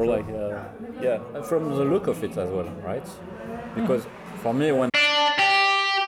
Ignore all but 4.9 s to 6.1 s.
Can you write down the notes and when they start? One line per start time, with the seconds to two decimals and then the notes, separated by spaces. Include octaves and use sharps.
4.95 D4
5.39 G4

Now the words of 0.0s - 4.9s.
or like uh, yeah From the look of it as well, right? Because for me, when